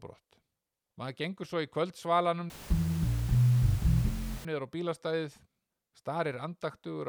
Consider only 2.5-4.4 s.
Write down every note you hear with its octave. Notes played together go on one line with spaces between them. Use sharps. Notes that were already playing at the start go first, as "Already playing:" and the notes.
F2 E3
A#1
B2 A3
G1
B1 E3
F1 A3